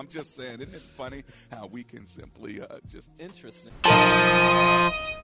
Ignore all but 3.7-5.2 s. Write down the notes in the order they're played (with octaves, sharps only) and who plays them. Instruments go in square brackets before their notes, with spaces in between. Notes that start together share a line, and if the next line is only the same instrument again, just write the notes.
[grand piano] B1 A#4 A5 [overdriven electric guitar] F3 [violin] D#5 D#6